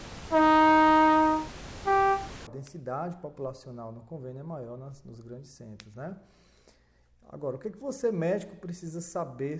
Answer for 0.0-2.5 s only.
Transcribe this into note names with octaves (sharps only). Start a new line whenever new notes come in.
D#4
G4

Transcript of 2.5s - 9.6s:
densidade populacional no convênio é maior nas, nos grandes centros, né? Agora, o que, que você, médico, precisa saber